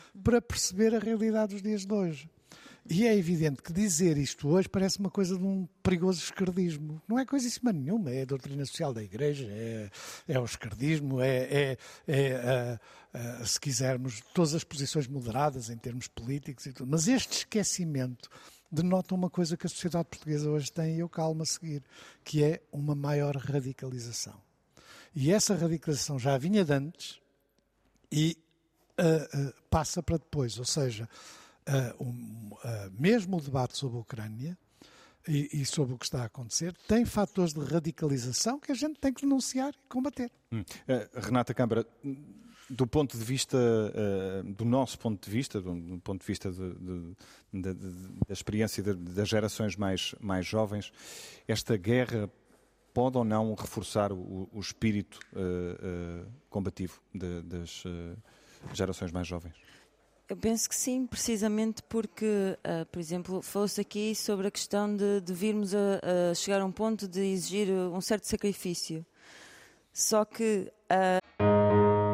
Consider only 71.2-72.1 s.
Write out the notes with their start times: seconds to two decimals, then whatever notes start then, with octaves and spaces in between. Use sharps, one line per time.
71.40 G#2
71.70 G#2